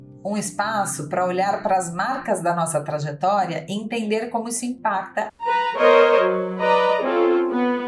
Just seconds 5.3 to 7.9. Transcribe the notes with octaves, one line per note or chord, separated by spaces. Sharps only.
B4 A#5
B3 A#4 C5 C#5 D#5
F#3
B4 D5 D#5 A#5
C4 C#4 F4 A4
B3